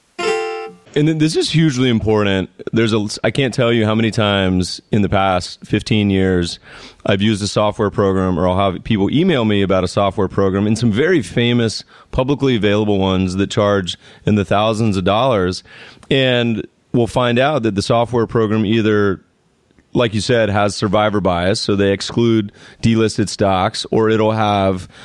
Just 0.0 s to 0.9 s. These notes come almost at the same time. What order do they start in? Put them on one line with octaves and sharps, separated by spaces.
F4 A4 G4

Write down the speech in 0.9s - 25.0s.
And this is hugely important. There's a I can't tell you how many times in the past 15 years I've used a software program, or I'll have people email me about a software program, and some very famous publicly available ones that charge in the thousands of dollars, and we'll find out that the software program either like you said, has survivor bias, so they exclude delisted stocks, or it'll have,